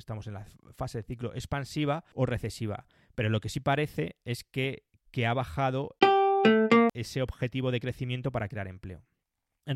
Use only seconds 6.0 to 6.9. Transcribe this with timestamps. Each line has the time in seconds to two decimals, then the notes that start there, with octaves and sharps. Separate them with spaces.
6.03 G4
6.45 A3
6.71 A#3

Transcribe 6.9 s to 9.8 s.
ese objetivo de crecimiento para crear empleo. En